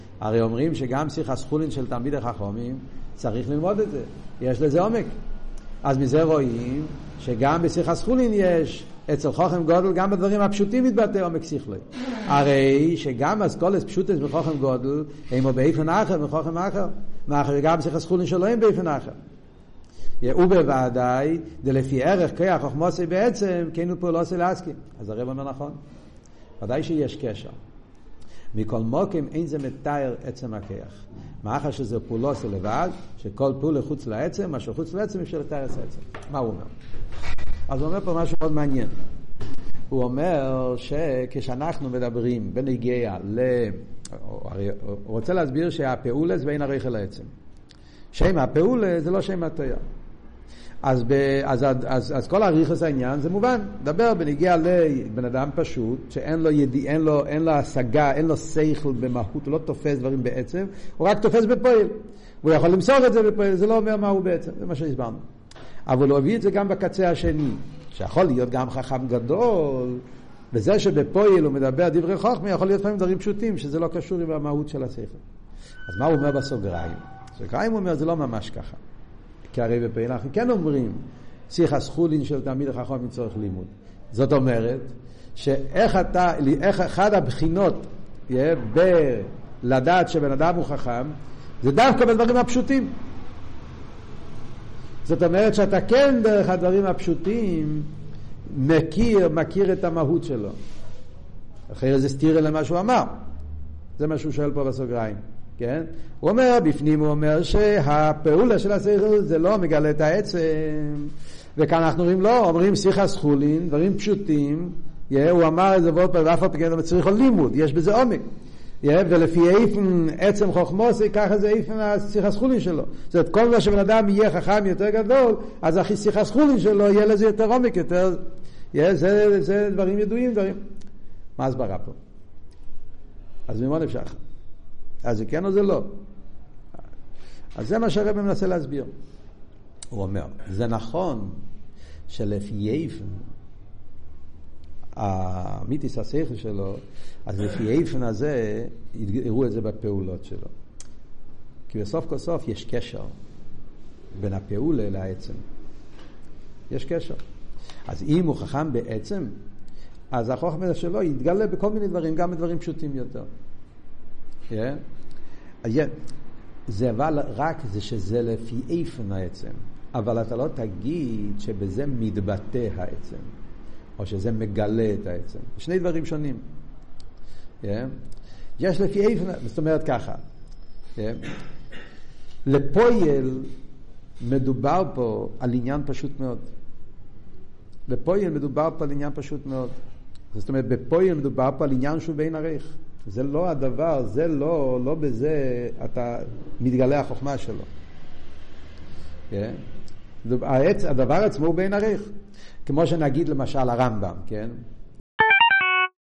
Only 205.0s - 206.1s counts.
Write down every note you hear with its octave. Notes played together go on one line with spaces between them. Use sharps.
A4
G5
A#5
G5
F#4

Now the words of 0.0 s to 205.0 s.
הרי אומרים שגם שיחס חולין של תלמידי חכמים צריך ללמוד את זה, יש לזה עומק. אז מזה רואים שגם בשיחס חולין יש אצל חוכם גודל גם בדברים הפשוטים מתבטא עומק שכלי. הרי שגם אסכולס פשוטס בחוכם גודל, הם באיפן אחר מחוכם אחר. מאחר גם שיחס חולין שלו הם באיפן אחר. ובוודאי, דלפי ערך כוח חוכמוסי בעצם, כן הוא פעולו עושה להסכים. אז הרב אומר נכון. ודאי שיש קשר. מכל מוקים אין זה מתאר עצם הכיח. מאחר שזה פעולו עושה לבד, שכל פעולה חוץ לעצם, מה שחוץ לעצם אפשר לתאר את העצם. מה הוא אומר? אז הוא אומר פה משהו מאוד מעניין. הוא אומר שכשאנחנו מדברים בנגיע ל... הוא רוצה להסביר שהפעולה זה בין הריכל לעצם. שם הפעולה זה לא שם התויה. אז, ב, אז, אז, אז, אז כל הריכוס העניין זה מובן, דבר בנגיע לבן אדם פשוט, שאין לו, ידיע, אין לו, אין לו השגה, אין לו שכל במהות, הוא לא תופס דברים בעצם, הוא רק תופס בפועל. הוא יכול למסור את זה בפועל, זה לא אומר מה הוא בעצם, זה מה שהסברנו. אבל הוא הביא את זה גם בקצה השני, שיכול להיות גם חכם גדול, וזה שבפועל הוא מדבר דברי חוכמה, יכול להיות לפעמים דברים פשוטים, שזה לא קשור עם המהות של השכל. אז מה הוא אומר בסוגריים? בסוגריים הוא אומר, זה לא ממש ככה. כי הרי בפעיל אנחנו כן אומרים, שיחס חולין של תלמיד החכם מצורך לימוד. זאת אומרת, שאיך אתה, איך אחד הבחינות יהיה בלדעת שבן אדם הוא חכם, זה דווקא בדברים הפשוטים. זאת אומרת שאתה כן דרך הדברים הפשוטים מכיר, מכיר את המהות שלו. אחרי זה סתירה למה שהוא אמר. זה מה שהוא שואל פה בסוגריים. כן? הוא אומר, בפנים הוא אומר שהפעולה של השכל זה לא מגלה את העצם, וכאן אנחנו אומרים לא, אומרים שיחה סחולין, דברים פשוטים, yeah, הוא אמר את זה ועוד פעם, ואף פעם כן צריך לימוד, יש בזה עומק. Yeah, ולפי איפן עצם חוכמוסי, ככה זה איפן השיחה סחולין שלו. זאת אומרת, כל מה שבן אדם יהיה חכם יותר גדול, אז השיחה סחולין שלו יהיה לזה יותר עומק, יותר... Yeah, זה, זה דברים ידועים, דברים. מה הסברה פה? אז ממה נפשך? אז זה כן או זה לא? אז זה מה שהרבא מנסה להסביר. הוא אומר, זה נכון שלפי יפן, המיתיס השכל שלו, אז לפי יפן הזה, יראו את זה בפעולות שלו. כי בסוף כל סוף יש קשר בין הפעולה לעצם. יש קשר. אז אם הוא חכם בעצם, אז החוכמה שלו יתגלה בכל מיני דברים, גם בדברים פשוטים יותר. Yeah. זה אבל רק זה שזה לפי איפן העצם, אבל אתה לא תגיד שבזה מתבטא העצם, או שזה מגלה את העצם. שני דברים שונים. Yeah. יש לפי איפן, זאת אומרת ככה, yeah. לפויל מדובר פה על עניין פשוט מאוד. בפויל מדובר פה על עניין פשוט מאוד. זאת אומרת, בפויל מדובר פה על עניין שהוא בין ערך. זה לא הדבר, זה לא, לא בזה אתה מתגלה החוכמה שלו. כן? הדבר עצמו הוא בין עריך. כמו שנגיד למשל הרמב"ם, כן?